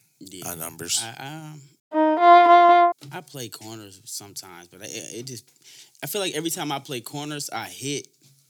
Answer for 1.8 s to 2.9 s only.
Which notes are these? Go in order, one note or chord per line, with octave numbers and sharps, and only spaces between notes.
D#4
F4
F4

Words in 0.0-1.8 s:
Yeah. on numbers. I, um,